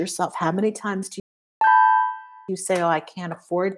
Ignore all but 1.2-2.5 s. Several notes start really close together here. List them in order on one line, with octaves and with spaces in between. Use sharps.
A5 G6 B5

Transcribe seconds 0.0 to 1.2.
yourself. How many times do